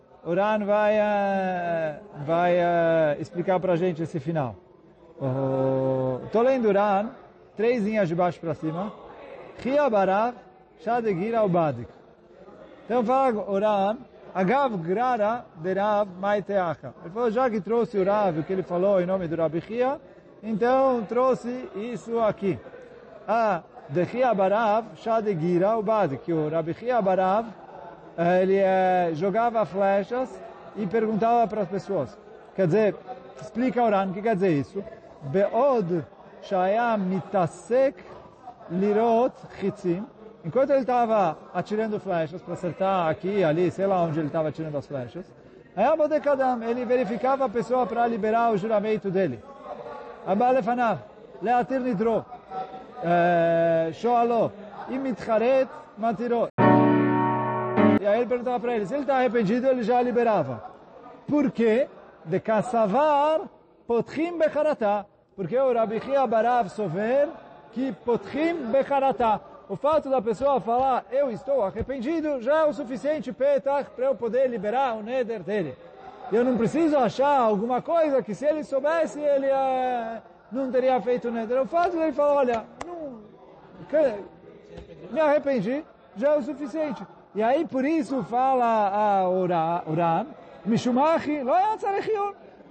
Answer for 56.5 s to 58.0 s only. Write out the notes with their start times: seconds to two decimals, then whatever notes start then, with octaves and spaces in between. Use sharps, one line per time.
56.58 B2 F#3 A3 D4 F#4
57.77 A2 G#3 D4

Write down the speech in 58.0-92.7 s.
E aí ele perguntava para ele, se ele está arrependido, ele já liberava. Por quê? De kassavar potchim becharatá. Porque o Rabi Chia Barav sover que potchim becharatá. O fato da pessoa falar, eu estou arrependido, já é o suficiente para eu poder liberar o neder dele. Eu não preciso achar alguma coisa que se ele soubesse, ele uh, não teria feito o neder. O fato de ele falar, olha, não, me arrependi, já é o suficiente. E aí por isso fala a Uran, Mishumachi, lo yatzarichion,